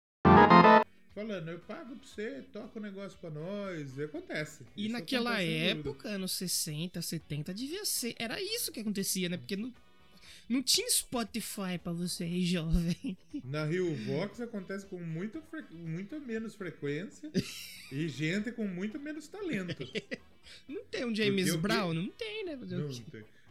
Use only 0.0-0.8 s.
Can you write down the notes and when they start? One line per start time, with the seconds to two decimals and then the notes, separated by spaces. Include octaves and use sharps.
0.25 F2 D3 G3 A3
0.37 G#3 A#3 B3 D#4 G#4
0.50 F3 A3 C4 A#5 C6 D#6
0.64 A3 A4 B4 D#5 E5